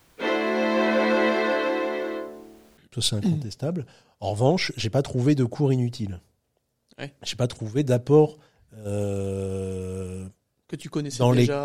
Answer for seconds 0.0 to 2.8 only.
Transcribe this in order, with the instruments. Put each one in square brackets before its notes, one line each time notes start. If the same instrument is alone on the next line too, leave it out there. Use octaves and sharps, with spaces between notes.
[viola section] A3 D4 E4 F#4 C5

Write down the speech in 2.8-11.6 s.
ça c'est incontestable. En revanche, j'ai pas trouvé de cours inutiles. Ouais. J'ai pas trouvé d'apport euh, Que tu connaissais dans déjà.